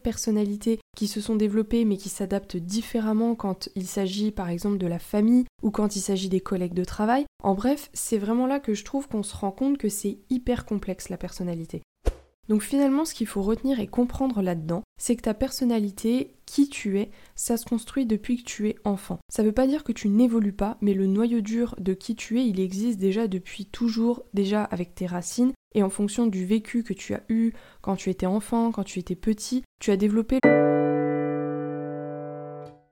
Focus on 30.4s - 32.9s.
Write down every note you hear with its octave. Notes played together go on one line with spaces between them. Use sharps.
D3 B4 D5 B6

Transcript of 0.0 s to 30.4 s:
personnalité qui se sont développées mais qui s'adaptent différemment quand il s'agit par exemple de la famille ou quand il s'agit des collègues de travail. En bref, c'est vraiment là que je trouve qu'on se rend compte que c'est hyper complexe la personnalité. Donc finalement, ce qu'il faut retenir et comprendre là-dedans, c'est que ta personnalité, qui tu es, ça se construit depuis que tu es enfant. Ça veut pas dire que tu n'évolues pas, mais le noyau dur de qui tu es, il existe déjà depuis toujours, déjà avec tes racines, et en fonction du vécu que tu as eu quand tu étais enfant, quand tu étais petit, tu as développé